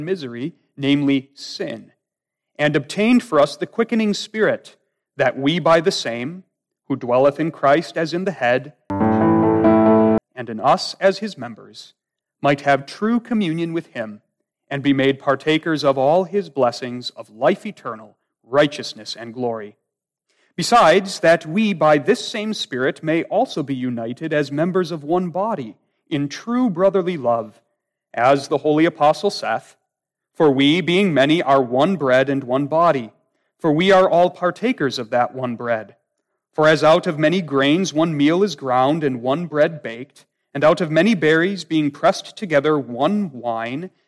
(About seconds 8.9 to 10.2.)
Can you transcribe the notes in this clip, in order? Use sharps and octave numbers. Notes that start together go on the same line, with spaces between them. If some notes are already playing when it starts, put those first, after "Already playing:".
Already playing: G2
A2
E3
A3
A2 E4
A3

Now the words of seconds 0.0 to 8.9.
misery, namely sin, and obtained for us the quickening spirit, that we by the same, who dwelleth in Christ as in the head,